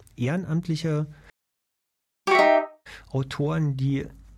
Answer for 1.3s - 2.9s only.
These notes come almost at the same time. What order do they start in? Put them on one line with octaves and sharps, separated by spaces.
G4 F#4 E5 D#4